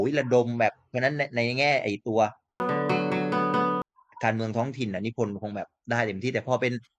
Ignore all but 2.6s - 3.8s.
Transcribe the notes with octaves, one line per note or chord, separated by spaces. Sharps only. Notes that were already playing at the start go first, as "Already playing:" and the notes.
Already playing: F#3 B3
D3
F#3
F#3
B3
B3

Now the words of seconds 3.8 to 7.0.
การเมืองท้องถิ่นอะนิพนธ์คงแบบได้เต็มที่แต่พอเป็น